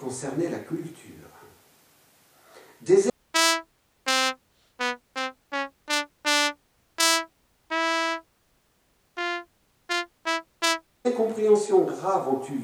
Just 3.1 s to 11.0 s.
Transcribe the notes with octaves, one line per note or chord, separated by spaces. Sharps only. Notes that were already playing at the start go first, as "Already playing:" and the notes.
E4
C4
B3
C4
C#4
D4
D4
E4
E4
F4
F4
E4
E4